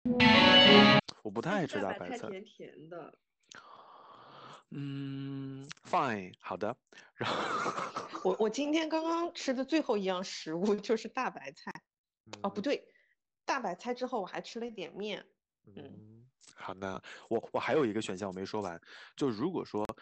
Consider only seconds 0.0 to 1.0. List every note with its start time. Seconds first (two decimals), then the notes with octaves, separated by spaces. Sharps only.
0.06 B3
0.21 A3
0.35 F#3 D4 C#5
0.52 F#5
0.65 C#3 G#3 G#4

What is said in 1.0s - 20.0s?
我不太爱吃大白菜。甜甜的。嗯，fine，好的。然后我我今天刚刚吃的最后一样食物就是大白菜。哦，不对，大白菜之后我还吃了一点面。嗯，好的。我我还有一个选项我没说完，就如果说